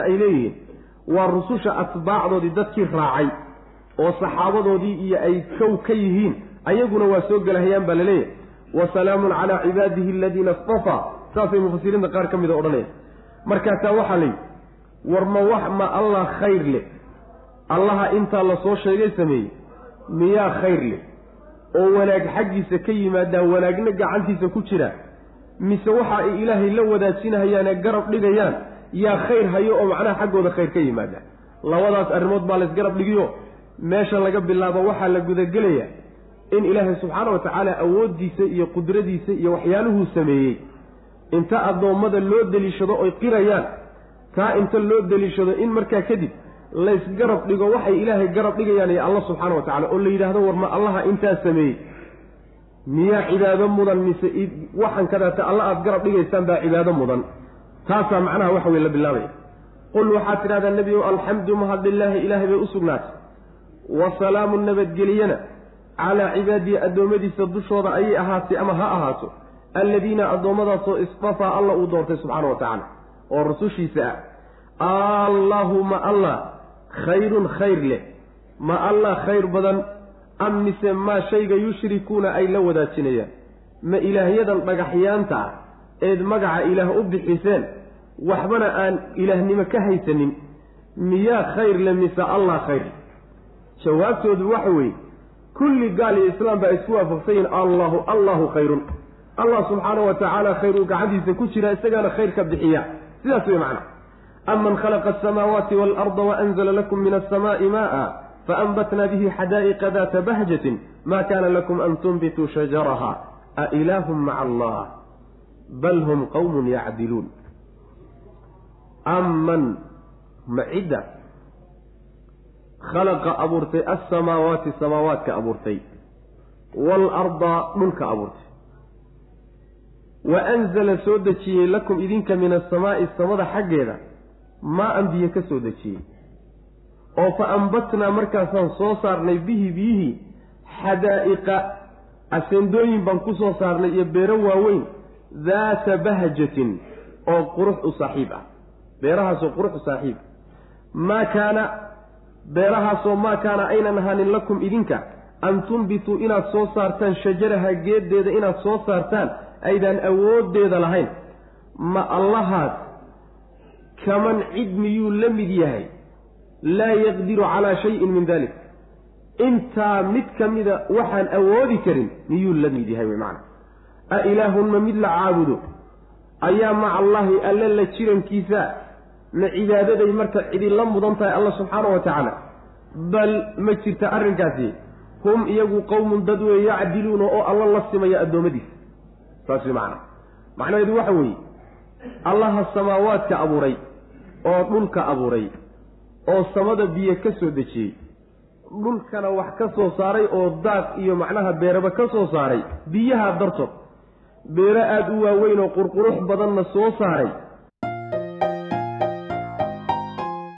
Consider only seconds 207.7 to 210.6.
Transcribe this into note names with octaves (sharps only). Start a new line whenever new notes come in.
A#2 F5
F3 D#5
F3 D#5 G5
A#2 F5 G#5
F3 D#5 G5
A#1 F5
G#1 D#5 G5
G#1 G5 A#5
F3 G#5 C6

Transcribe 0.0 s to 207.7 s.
a ay leeyihiin waa rususha atbaacdoodii dadkii raacay oo saxaabadoodii iyo ay kow ka yihiin ayaguna waa soo gelahayaan baa la leeyahay wa salaamun calaa cibaadihi aladiina istafaa saasay mufasiriinta qaar ka mida odhanaya markaasaa waxaa layidhi war ma wax ma allah khayr leh? Allaha intaa la soo sheegay sameeyey miyaa khayr leh? Oo wanaag xaggiisa ka yimaadaa wanaagna gacantiisa ku jira? Mise waxa ay ilaahay la wadaajinahayaanee garab dhigayaan yaa khayr hayo oo macnaha xaggooda khayr ka yimaada labadaas arrimood baa laysgarab dhigiyo meesha laga bilaabo waxaa la gudagelayaa in ilaahay subxaana wa tacaala awooddiisa iyo qudradiisa iyo waxyaaluhuu sameeyey. Inta addoommada loo deliishado oy qirayaan taa inta loo deliishado in markaa kadib laysgarab dhigo waxay ilaahay garab dhigayaan iyo allah subxaana wa tacala oo la yidhaahdo war ma allaha intaa sameeyey. Miyaa cibaado mudan mise waxan kadaata alla aada garab dhigaysaan baa cibaado mudan. Taasaa macnaha waxa weye la bilaabaya. Qul waxaad tidhahdaa nebigow alxamdu mahadlilaahi ilaahay bay u sugnaatay wa salaamu nabadgeliyana calaa cibaadihi addoommadiisa dushooda ayay ahaatay ama ha ahaato alladiina addoommadaasoo istafaa alla uu doortay subxaana wa tacaala oo rusushiisa ah. Allaahuma allah khayrun khayr leh. Ma allah khayr badan am mise maa shayga yushrikuuna ay la wadaajinayaan. Ma ilaahyadan dhagaxyaanta ah eed magaca ilaah u bixiseen waxbana aan ilaahnimo ka haysanin. Miyaa khayr le mise allah khayr jawaabtoodu waxa weeye kulli gaal iyo islaam baa isku waafaqsan yihiin allahu allahu khayrun. Allah subxaana wa tacaala khayruu gacantiisa ku jira isagaana khayr ka bixiya sidaas wey macna. Aman khalaqa asamaawaati waalarda waanzala lakum min alsamaai maaa faanbatna bihi xadaa'iqa daata bahjatin ma kana lakum an tunbituu shajaraha a ilaahum maca allah bal hum qawmun yacdiluun aman ma cidda khalaqa abuurtay alsamaawaati samaawaadka abuurtay waalarda dhulka abuurtay. Wa anzala soo dejiyey lakum idinka min asamaa'i samada xaggeeda maa an biyo ka soo dejiyey. Oo fa ambatnaa markaasaan soo saarnay bihi biyihii xadaa'iqa aseendooyin baan ku soo saarnay iyo beero waaweyn daata bahjatin oo qurux u saaxiib ah. Beerahaasoo qurux u saaxiib. Maa kaana beerahaasoo maa kaana aynan ahaanin lakum idinka an tunbituu inaad soo saartaan shajaraha geeddeeda inaad soo saartaan aydaan awooddeeda lahayn. Ma allahaas kaman cid miyuu la mid yahay? Laa yaqdiru calaa shayin min dalik intaa mid ka mida waxaan awoodi karin miyuu la mid yahay wey macana a ilaahun ma mid la caabudo? Ayaa maca allaahi alle la jirankiisa ma cibaadaday marka cidila mudan tahay alla subxaana wa tacaala bal ma jirta arrinkaasi hum iyagu qowmun dad weeye yacdiluuna oo alla la simaya addoommadiisa. Saas way macana macnaheedu waxa weeye allaha samaawaadka abuuray oo dhulka abuuray oo samada biyo ka soo dejiyey dhulkana wax ka soo saaray oo daaq iyo macnaha beeraba ka soo saaray biyaha dartood. Beero aada u waaweyn oo qurqurux badanna soo saaray